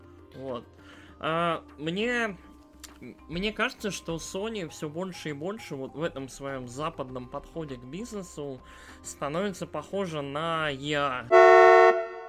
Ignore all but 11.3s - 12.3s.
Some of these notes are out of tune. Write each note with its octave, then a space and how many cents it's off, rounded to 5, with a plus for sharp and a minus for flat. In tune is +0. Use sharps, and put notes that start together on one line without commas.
F#4 -10 A#4 -45 E5 +25